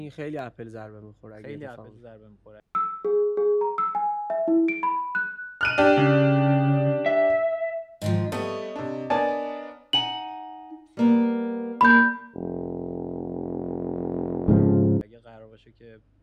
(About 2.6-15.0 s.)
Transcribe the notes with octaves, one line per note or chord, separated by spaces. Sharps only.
E6
G#4
G#4
A#5
E6
G#5
E5
E4
D7
B5
F#6
F6 F#6 D#7
D4 G4
C#3
E5
G#2 D#3 F3
G3 A3 B3 C#5 D#5
C3 D4
B3 D4 A#4 D5 G#5 A5
D#4 F#5 G#5 F#7
G3 A#3 B3
G3 A#3 B5 G6
F1
G#2 C#3 F3